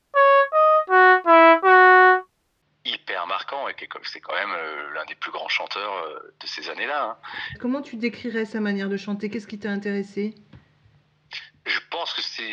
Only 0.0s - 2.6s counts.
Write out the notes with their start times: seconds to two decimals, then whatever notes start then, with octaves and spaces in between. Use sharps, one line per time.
0.15 C#5
0.53 D#5
0.90 F#4
1.27 E4
1.65 F#4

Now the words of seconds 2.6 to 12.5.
hyper marquant et c'est quand même euh, l'un des plus grands chanteurs euh, de ces années-là. hein. Comment tu décrirais sa manière de chanter? Qu'est-ce qui t'a intéressé? Je pense que